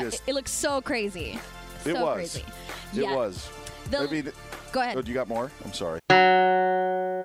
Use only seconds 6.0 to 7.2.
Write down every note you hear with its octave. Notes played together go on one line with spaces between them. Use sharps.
F#3